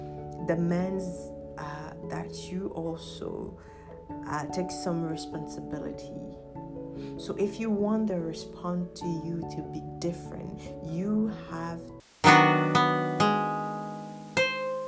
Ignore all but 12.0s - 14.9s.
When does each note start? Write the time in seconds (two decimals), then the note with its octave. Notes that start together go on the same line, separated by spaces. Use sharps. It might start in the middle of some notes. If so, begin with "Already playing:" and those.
12.24 D#3 F#3 B3 D4 F#4
12.75 B3
13.20 G#3
14.37 C5